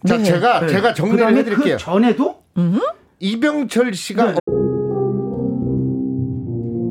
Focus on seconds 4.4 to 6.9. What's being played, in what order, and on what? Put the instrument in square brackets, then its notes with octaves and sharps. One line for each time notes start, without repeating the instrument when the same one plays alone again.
[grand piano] C2 G#4
C3
G4
G3
A#3
C2 C4
C2
C3
A#1
A#2
F3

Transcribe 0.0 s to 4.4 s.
자, 네. 제가 네. 제가 정리를 해드릴게요. 그 전에도 음흠. 이병철 씨가 네.